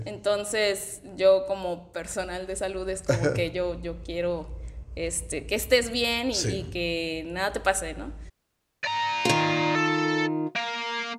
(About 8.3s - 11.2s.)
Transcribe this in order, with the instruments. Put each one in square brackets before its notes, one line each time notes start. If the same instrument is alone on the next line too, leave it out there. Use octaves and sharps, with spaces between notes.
[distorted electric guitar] D5 A#5
[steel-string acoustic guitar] D#3 F4
[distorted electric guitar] A4
A#3